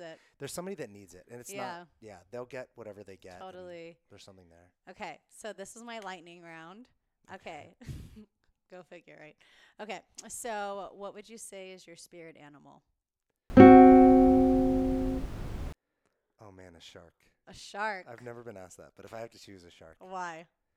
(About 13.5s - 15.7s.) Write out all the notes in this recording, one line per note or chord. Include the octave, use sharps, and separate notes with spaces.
C4 F#4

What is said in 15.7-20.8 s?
Oh man, a shark. A shark. I've never been asked that, but if I have to choose a shark, why?